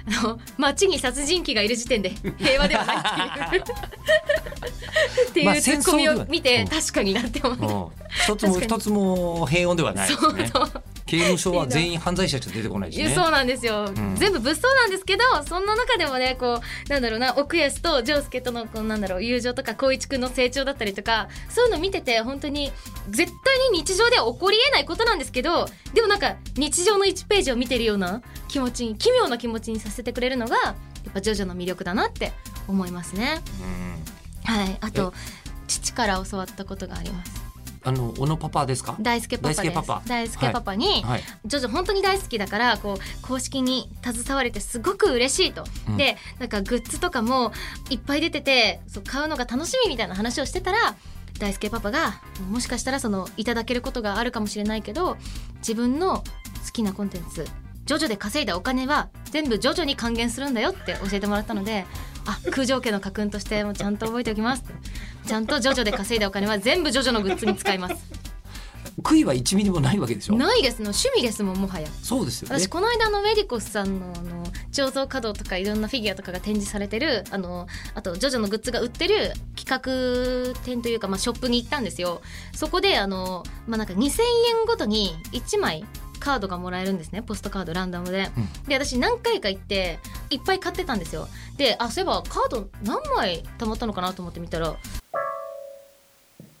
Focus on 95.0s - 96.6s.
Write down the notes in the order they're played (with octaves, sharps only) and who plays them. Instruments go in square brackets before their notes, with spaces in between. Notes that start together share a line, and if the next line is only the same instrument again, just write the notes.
[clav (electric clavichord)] C#5 D5 E5